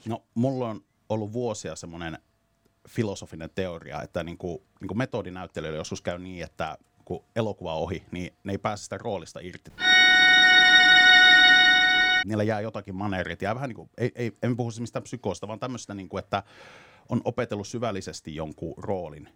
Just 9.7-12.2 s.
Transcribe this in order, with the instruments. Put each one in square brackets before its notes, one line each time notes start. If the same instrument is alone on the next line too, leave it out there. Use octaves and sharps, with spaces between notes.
[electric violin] F#5 A#6